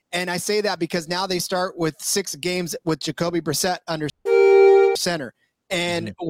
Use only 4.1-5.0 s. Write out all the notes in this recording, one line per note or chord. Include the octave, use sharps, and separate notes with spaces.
G4 A#4